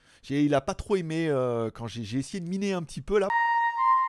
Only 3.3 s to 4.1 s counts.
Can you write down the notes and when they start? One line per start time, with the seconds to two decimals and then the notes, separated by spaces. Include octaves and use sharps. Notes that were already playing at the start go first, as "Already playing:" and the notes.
Already playing: A#5
3.78 C6